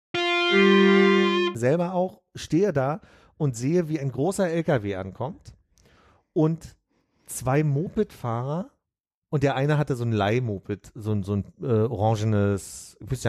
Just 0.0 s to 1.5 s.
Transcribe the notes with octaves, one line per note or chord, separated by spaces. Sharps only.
F4
G3 G4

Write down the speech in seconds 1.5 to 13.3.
selber auch, stehe da und sehe, wie ein großer LKW ankommt und zwei Moped-Fahrer und der eine hatte so ein Leihmoped, so ein, so ein äh, orangenes, ich wüsste